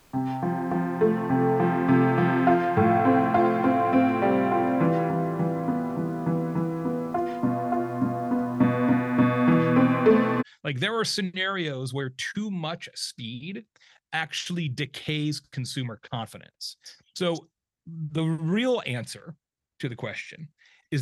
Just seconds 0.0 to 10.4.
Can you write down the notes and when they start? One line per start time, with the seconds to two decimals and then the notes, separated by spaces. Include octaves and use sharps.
0.13 C3
0.43 F3
0.71 F3
1.01 A3
1.30 C3
1.60 F3
1.88 C3
2.18 F3
2.47 F4
2.77 A2
3.05 C4
3.34 F4
3.64 C4
3.93 C4
4.22 G3
4.52 F4
4.80 E3
5.10 E3
5.39 E3
5.68 B3
5.97 E3
6.26 E3
6.55 E3
6.85 B3
7.14 F4
7.43 B2
7.72 F4
8.02 B2
8.31 B3
8.60 B2
8.89 B2
9.18 B2
9.48 E3
9.76 C4
10.06 A3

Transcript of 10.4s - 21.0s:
Like there are scenarios where too much speed actually decays consumer confidence. So the real answer to the question is